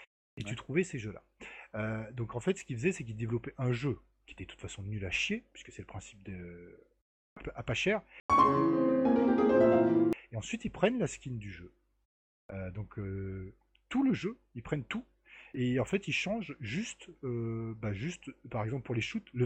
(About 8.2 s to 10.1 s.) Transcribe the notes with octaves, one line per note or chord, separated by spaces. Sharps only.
C#6
C#3 C6
E3
C4
C4
A#3 G#5
A#4
A#3
G4
A#3 G#4
C5
A#2
E5
E3 F5
E3